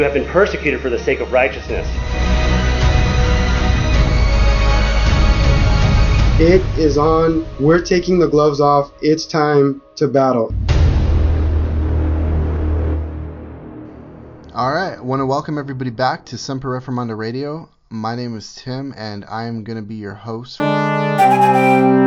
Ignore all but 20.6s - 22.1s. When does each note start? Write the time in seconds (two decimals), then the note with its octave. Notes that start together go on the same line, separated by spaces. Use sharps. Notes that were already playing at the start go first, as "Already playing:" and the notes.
Already playing: D3 G#3 D4
21.18 C3 G3 C4 G5
21.31 G#5
21.41 G#5
21.54 G5